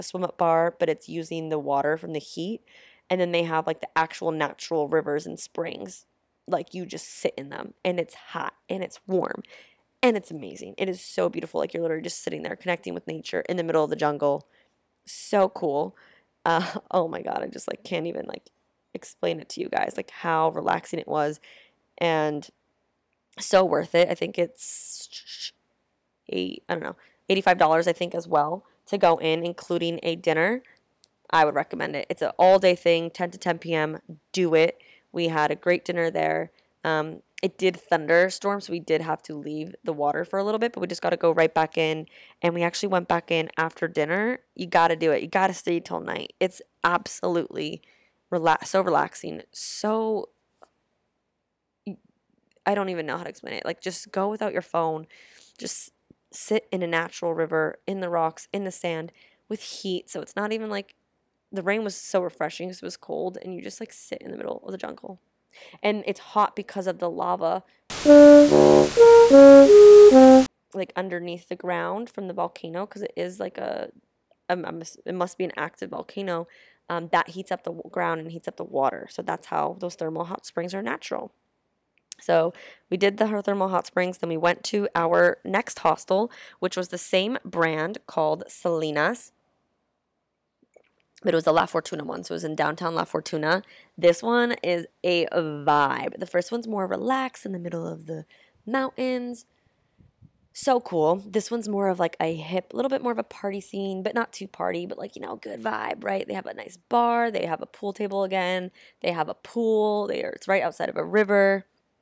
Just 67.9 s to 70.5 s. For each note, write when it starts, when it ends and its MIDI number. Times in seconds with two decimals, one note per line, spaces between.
68.06 68.44 62
68.50 68.82 38
68.99 69.26 70
69.31 69.62 61
69.68 70.09 68
70.12 70.38 60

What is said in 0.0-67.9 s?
swim up bar, but it's using the water from the heat, and then they have like the actual natural rivers and springs. Like you just sit in them, and it's hot and it's warm and it's amazing. It is so beautiful. Like you're literally just sitting there connecting with nature in the middle of the jungle. So cool. Uh, oh my god, I just like can't even like explain it to you guys like how relaxing it was and so worth it. I think it's eight, I don't know, $85 I think as well to go in including a dinner. I would recommend it. It's an all day thing, 10 to 10 p.m. Do it. We had a great dinner there. Um, it did thunderstorm, so we did have to leave the water for a little bit, but we just got to go right back in. And we actually went back in after dinner. You got to do it. You got to stay till night. It's absolutely relax, so relaxing, so. I don't even know how to explain it. Like, just go without your phone. Just sit in a natural river, in the rocks, in the sand, with heat. So it's not even like the rain was so refreshing because it was cold, and you just like sit in the middle of the jungle and it's hot because of the lava